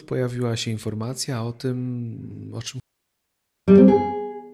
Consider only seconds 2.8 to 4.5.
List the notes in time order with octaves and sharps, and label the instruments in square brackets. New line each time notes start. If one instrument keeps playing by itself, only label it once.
[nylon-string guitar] G3
C4
G#4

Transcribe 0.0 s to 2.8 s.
pojawiła się informacja o tym, o czym